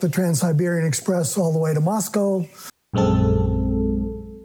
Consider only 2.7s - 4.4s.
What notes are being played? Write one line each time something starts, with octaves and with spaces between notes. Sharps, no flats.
A#1 F#2 G#3 C4 A4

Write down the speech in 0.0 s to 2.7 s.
the Trans Siberian Express all the way to Moscow.